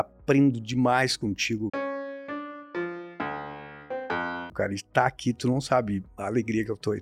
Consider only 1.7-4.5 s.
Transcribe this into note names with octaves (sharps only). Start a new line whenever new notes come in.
C#4
D4
F3
D2
C4
F2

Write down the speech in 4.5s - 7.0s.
cara. E tá aqui, tu não sabe a alegria que eu tô aí.